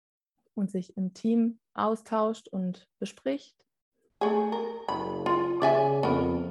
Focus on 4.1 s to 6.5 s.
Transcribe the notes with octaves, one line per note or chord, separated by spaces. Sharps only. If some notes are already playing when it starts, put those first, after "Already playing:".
A3 G#4
A#4
F#1 B5
F4
C#3 D5 E5 G#5
F2 B3 A#4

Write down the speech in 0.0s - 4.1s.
und sich im Team austauscht und bespricht.